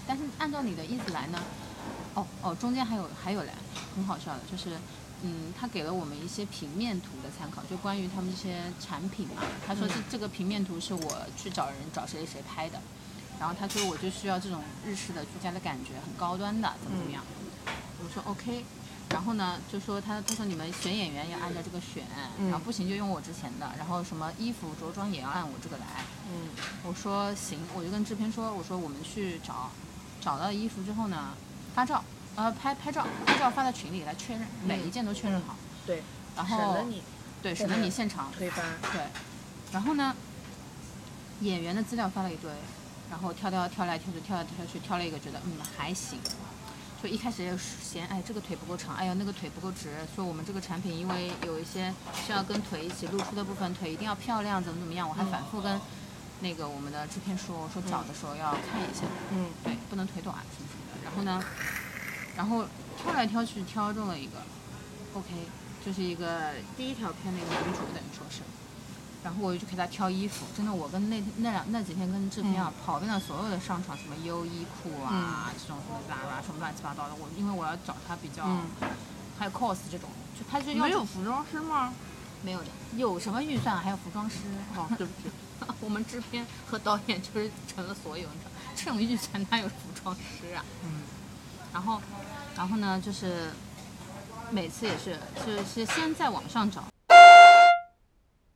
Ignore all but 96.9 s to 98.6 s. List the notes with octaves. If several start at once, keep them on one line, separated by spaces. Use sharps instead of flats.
F5